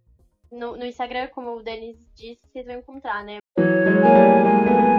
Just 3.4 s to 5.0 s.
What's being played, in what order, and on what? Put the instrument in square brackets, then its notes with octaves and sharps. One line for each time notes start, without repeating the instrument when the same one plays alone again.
[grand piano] E3 F#3 [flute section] C#5
[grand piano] F#3 G#3
[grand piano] A#3 [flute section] G#5
[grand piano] G3 A3
[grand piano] G#3 A#3 [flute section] G#5
[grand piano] A3 B3
B3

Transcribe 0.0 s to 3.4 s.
no, no, Instagram, como o Denis disse, vocês vão encontrar, né?